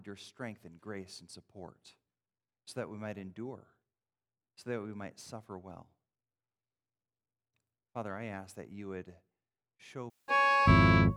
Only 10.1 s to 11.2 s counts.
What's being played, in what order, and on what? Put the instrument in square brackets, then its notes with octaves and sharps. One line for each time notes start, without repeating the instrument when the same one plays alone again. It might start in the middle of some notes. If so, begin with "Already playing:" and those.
[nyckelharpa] C#5 [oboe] G#5
[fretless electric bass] G#1 F2 [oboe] E4